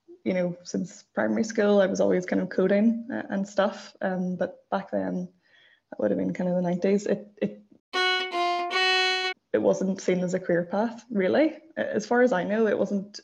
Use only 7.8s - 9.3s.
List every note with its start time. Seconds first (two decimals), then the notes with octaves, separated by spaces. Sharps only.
7.93 F#4
8.32 F4
8.71 F#4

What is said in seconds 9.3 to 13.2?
it wasn't seen as a career path really as far as i know it wasn't